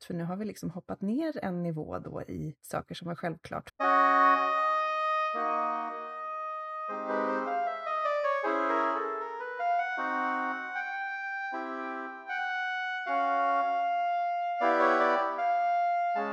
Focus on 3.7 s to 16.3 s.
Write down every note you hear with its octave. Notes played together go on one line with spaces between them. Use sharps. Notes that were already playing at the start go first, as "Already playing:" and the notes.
C#4 F#4 D#5
A#3 D#4 F#4
G#3 C4 D#4 G4 C5
B4
C5
F5
E5
D#5
D5
C#5
C#4 E4 G#4 C5
A#4
A4
A#4
B4
F5
F#5
C4 D#4 F#4
G5
C4 E4 G4
F#5
C#4 F#4 F5
B3 E4 G4 D5
C#5
D5
F5
G#3 C#4 A5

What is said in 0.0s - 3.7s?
För nu har vi liksom hoppat ner en nivå då i saker som var självklart